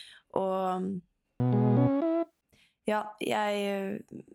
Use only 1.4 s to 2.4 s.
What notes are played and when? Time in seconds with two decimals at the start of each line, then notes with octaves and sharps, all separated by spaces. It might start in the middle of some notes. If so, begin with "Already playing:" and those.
Already playing: B2
1.53 G#3
1.77 C#4
2.02 E4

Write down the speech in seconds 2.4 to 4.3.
ja, jeg